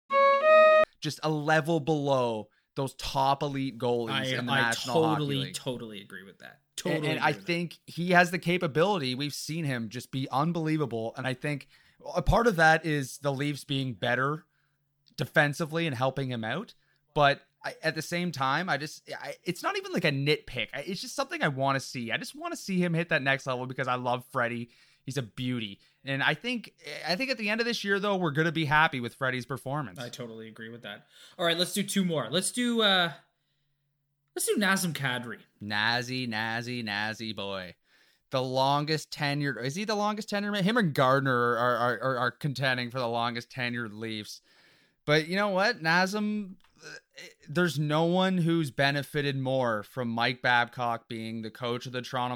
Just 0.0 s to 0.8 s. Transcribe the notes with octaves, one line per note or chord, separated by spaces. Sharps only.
C#5
D#5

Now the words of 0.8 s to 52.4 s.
just a level below those top elite goalies I, in the national. I National totally, Hockey League. totally agree with that. Totally, and, and I think that. he has the capability. We've seen him just be unbelievable, and I think a part of that is the Leafs being better defensively and helping him out. But I, at the same time, I just I, it's not even like a nitpick. It's just something I want to see. I just want to see him hit that next level because I love Freddie. He's a beauty. And I think I think at the end of this year though, we're gonna be happy with Freddie's performance. I totally agree with that. All right, let's do two more. Let's do uh let's do Nazem Kadri. Nazi, Nazi, Nazi boy. The longest tenured is he the longest tenured? Him and Gardiner are are, are, are contending for the longest tenured Leafs. But you know what? Nazem there's no one who's benefited more from Mike Babcock being the coach of the Toronto